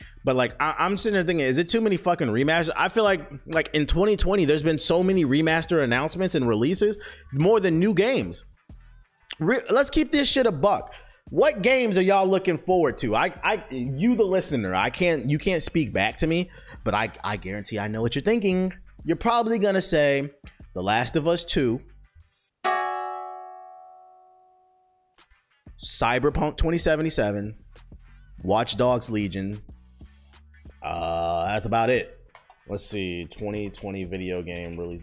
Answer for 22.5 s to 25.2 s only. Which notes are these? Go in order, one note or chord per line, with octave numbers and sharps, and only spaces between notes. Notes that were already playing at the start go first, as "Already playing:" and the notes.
F#4 D5 E5 G#5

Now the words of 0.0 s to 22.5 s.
But like I, am sitting there thinking, is it too many fucking remasters? I feel like like in 2020, there's been so many remaster announcements and releases, more than new games. Re- let's keep this shit a buck. What games are y'all looking forward to? I, I, you the listener, I can't, you can't speak back to me, but I, I guarantee I know what you're thinking. You're probably gonna say, The Last of Us Two